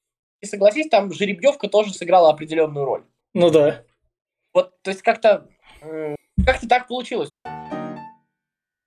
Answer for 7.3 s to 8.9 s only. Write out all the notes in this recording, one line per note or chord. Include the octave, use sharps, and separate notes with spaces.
D#2 F#5 A5
A5
D3 F#3 A#3 D#4 D#5 G5
A5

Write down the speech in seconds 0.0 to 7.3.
согласись, там жеребьевка тоже сыграла определенную роль. Ну да. Вот, то есть как-то как-то так получилось.